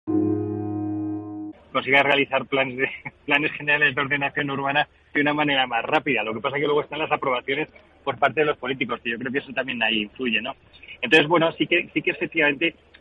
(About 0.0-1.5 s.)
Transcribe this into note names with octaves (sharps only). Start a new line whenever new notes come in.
G#2 F3 G#3